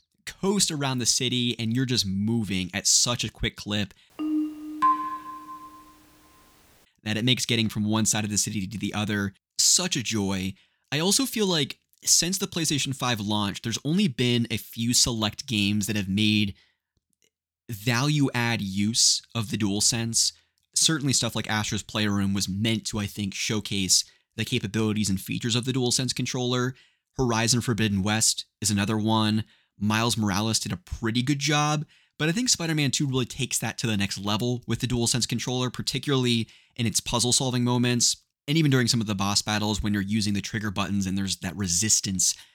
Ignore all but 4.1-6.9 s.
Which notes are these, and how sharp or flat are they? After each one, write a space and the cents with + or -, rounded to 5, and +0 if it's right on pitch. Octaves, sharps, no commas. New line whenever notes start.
D#4 -35
C6 +0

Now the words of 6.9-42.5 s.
that it makes getting from one side of the city to the other such a joy. I also feel like since the PlayStation 5 launch, there's only been a few select games that have made value add use of the DualSense. Certainly, stuff like Astro's Playroom was meant to, I think, showcase the capabilities and features of the DualSense controller. Horizon Forbidden West is another one. Miles Morales did a pretty good job, but I think Spider Man 2 really takes that to the next level with the DualSense controller, particularly in its puzzle solving moments and even during some of the boss battles when you're using the trigger buttons and there's that resistance